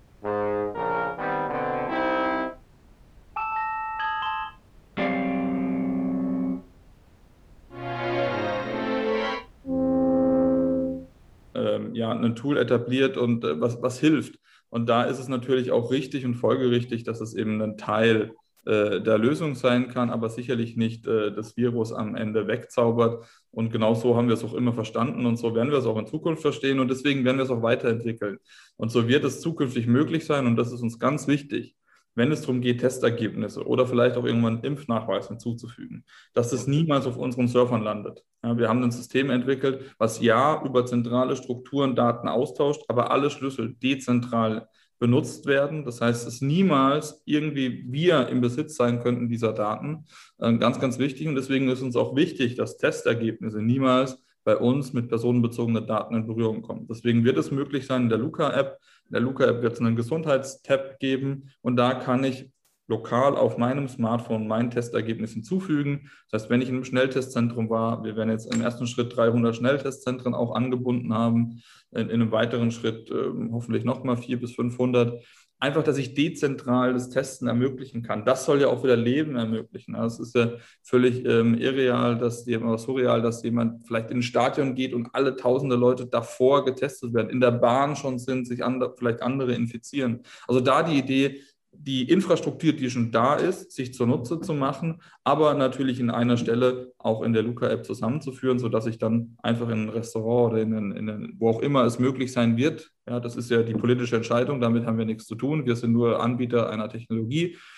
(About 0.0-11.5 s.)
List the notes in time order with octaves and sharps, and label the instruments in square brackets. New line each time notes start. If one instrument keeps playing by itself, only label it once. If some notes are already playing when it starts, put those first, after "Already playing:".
[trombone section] G#2
A#1 C#3 A#4
D#3 G3 B3 C4
B2 D3 B3 C4
C2 C4 D#4 E4
[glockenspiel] G#5 A5 D6 E6 E7
A5 A#6
A5 D#6 G#6 F#7 G7
A5 C6 E7 G7
[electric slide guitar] F#3 G3 C4 G4 D5 F5
[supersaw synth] B2 C#4 F4
G#2 D#4 C5 A#6
A3 C4 A4
A#4 C#5 G5 B5 C6 B6
[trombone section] E2 C4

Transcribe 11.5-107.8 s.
ähm, ja ein Tool etabliert und äh, was, was hilft. Und da ist es natürlich auch richtig und folgerichtig, dass es eben ein Teil äh, der Lösung sein kann, aber sicherlich nicht äh, das Virus am Ende wegzaubert. Und genau so haben wir es auch immer verstanden und so werden wir es auch in Zukunft verstehen und deswegen werden wir es auch weiterentwickeln. Und so wird es zukünftig möglich sein und das ist uns ganz wichtig, wenn es darum geht, Testergebnisse oder vielleicht auch irgendwann Impfnachweis hinzuzufügen, dass das niemals auf unseren Servern landet. Ja, wir haben ein System entwickelt, was ja über zentrale Strukturen Daten austauscht, aber alle Schlüssel dezentral benutzt werden. Das heißt, es niemals irgendwie wir im Besitz sein könnten dieser Daten. Äh, ganz, ganz wichtig. Und deswegen ist uns auch wichtig, dass Testergebnisse niemals bei uns mit personenbezogenen Daten in Berührung kommen. Deswegen wird es möglich sein, in der Luca-App, in der Luca-App wird es einen Gesundheitstab geben und da kann ich lokal auf meinem Smartphone mein Testergebnis hinzufügen. Das heißt, wenn ich in einem Schnelltestzentrum war, wir werden jetzt im ersten Schritt 300 Schnelltestzentren auch angebunden haben, in, in einem weiteren Schritt äh, hoffentlich nochmal 400 bis 500. Einfach, dass ich dezentral das Testen ermöglichen kann. Das soll ja auch wieder Leben ermöglichen. Also es ist ja völlig ähm, irreal, dass jemand, surreal, dass jemand vielleicht in ein Stadion geht und alle tausende Leute davor getestet werden, in der Bahn schon sind, sich andere, vielleicht andere infizieren. Also da die Idee, die Infrastruktur, die schon da ist, sich zunutze zu machen, aber natürlich in einer Stelle auch in der Luca-App zusammenzuführen, sodass ich dann einfach in ein Restaurant oder in, in, in, wo auch immer es möglich sein wird, ja, das ist ja die politische Entscheidung, damit haben wir nichts zu tun, wir sind nur Anbieter einer Technologie,